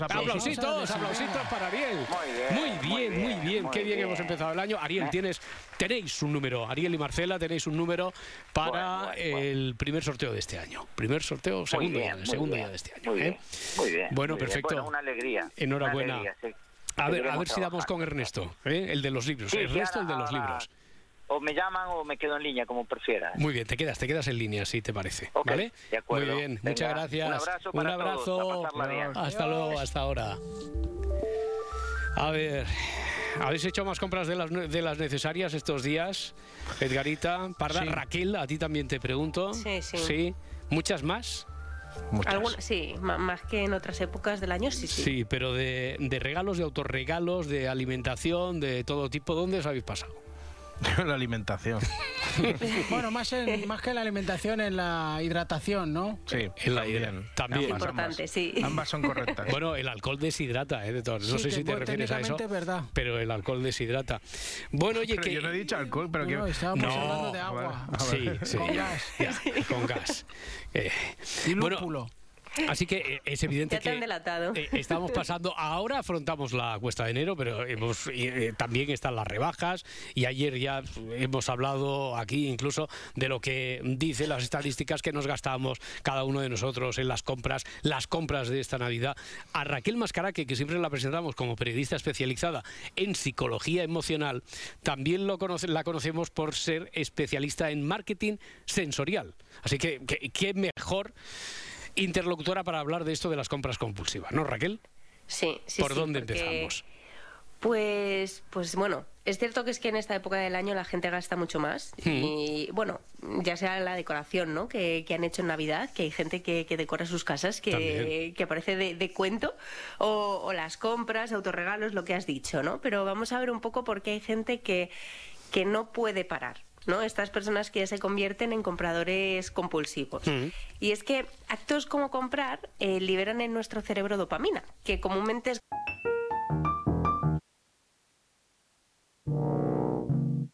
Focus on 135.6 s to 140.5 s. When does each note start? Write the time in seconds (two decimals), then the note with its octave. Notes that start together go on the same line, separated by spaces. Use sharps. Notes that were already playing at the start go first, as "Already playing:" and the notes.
135.72 G#5
135.87 E7
136.05 A#4
136.31 A5
136.50 D#2
136.65 D6
136.87 E1
137.05 D6
137.23 D#2
139.27 B1 A#2 D3
140.09 C#3 E3 A#3